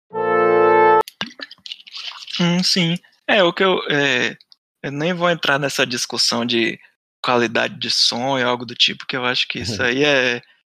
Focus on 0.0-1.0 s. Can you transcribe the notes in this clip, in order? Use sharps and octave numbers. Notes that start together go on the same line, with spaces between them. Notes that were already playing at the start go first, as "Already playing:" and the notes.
A#2 F3 A4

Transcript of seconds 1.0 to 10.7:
Hum, sim. É, o que eu, é, eu nem vou entrar nessa discussão de qualidade de som e algo do tipo, que eu acho que isso aí é